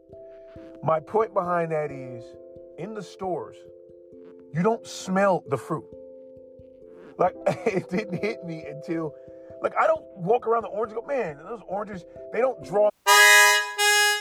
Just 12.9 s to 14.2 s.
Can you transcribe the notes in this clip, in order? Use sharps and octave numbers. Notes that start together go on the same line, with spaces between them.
G#4 D#5 B5
G#4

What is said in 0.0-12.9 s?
My point behind that is in the stores, you don't smell the fruit. Like it didn't hit me until like I don't walk around the orange and go, man, those oranges, they don't draw